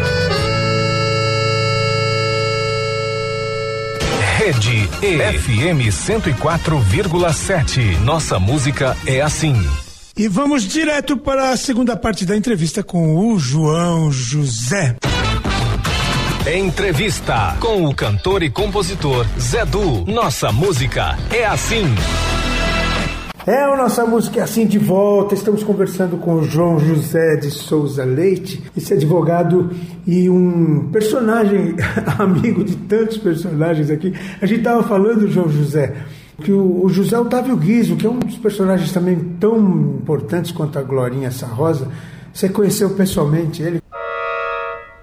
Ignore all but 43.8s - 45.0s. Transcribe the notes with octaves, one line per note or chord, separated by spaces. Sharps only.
A#4 C#5 D5 E5 D#6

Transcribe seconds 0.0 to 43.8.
Rede EFM 104,7. Nossa música é assim. E vamos direto para a segunda parte da entrevista com o João José. Entrevista com o cantor e compositor Zé Du. Nossa música é assim. É a nossa música é assim de volta. Estamos conversando com o João José de Souza Leite, esse advogado e um personagem amigo de tantos personagens aqui. A gente estava falando, João José, que o, José Otávio Guizo, que é um dos personagens também tão importantes quanto a Glorinha Sarrosa, você conheceu pessoalmente ele?